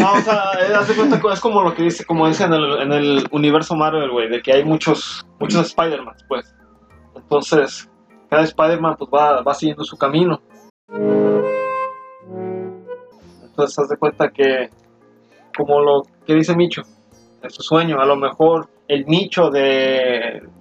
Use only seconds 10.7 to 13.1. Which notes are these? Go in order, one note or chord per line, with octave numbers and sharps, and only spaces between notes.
C3 D#3 G#3 A#4
B4
B4
B4
C5
A2 F#3
B4